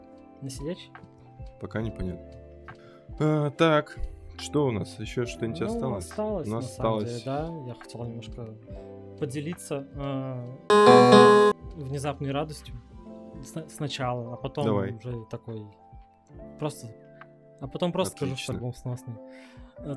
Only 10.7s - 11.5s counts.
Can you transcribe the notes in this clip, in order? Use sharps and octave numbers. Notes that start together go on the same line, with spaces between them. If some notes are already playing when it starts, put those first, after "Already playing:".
Already playing: G#3
B2
G#3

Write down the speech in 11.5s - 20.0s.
внезапной радостью Сна- сначала, а потом Давай. уже такой просто... А потом просто скажу, что Отлично. альбом сносный. Э,